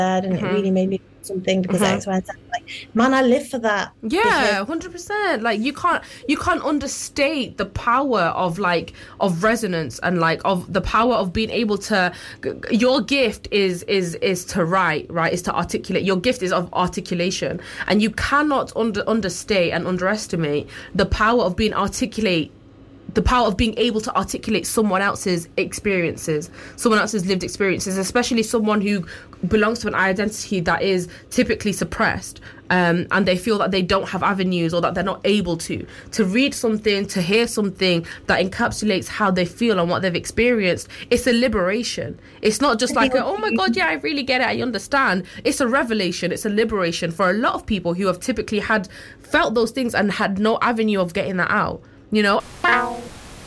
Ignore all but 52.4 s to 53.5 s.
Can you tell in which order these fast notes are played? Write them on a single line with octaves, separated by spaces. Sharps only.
F4 A#3 B3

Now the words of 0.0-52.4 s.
and it mm-hmm. really made me something because mm-hmm. x y and z like man i live for that Yeah, hundred percent. Like you can't you can't understate the power of like of resonance and like of the power of being able to. Your gift is is is to write, right? Is to articulate. Your gift is of articulation, and you cannot under understate and underestimate the power of being articulate the power of being able to articulate someone else's experiences, someone else's lived experiences, especially someone who belongs to an identity that is typically suppressed, um, and they feel that they don't have avenues or that they're not able to to read something, to hear something that encapsulates how they feel and what they've experienced. It's a liberation. It's not just like, a, oh my god, yeah, I really get it, I understand. It's a revelation. It's a liberation for a lot of people who have typically had felt those things and had no avenue of getting that out you know